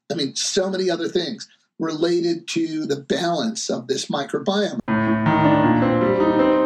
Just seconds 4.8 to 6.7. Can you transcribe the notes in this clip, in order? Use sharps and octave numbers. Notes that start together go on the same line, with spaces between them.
A2
A2
D#3
D4
A#2
C4
G3
D#4
C4